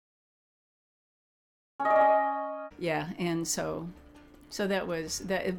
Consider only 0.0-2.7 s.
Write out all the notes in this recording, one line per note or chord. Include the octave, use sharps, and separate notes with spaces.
C#4
D#5
D5
C#4
D#5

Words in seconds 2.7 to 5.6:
Yeah, and so so that was that.